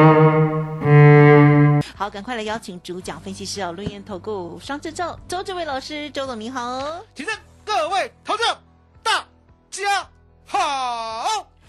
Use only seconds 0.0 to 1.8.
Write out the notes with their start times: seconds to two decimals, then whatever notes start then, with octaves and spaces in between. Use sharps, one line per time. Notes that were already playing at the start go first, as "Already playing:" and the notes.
Already playing: D#3
0.84 D3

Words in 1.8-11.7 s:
好，赶快来邀请主讲分析师哦，论言投顾双智照周志伟老师，周总您好。奇珍各位投资，大家好。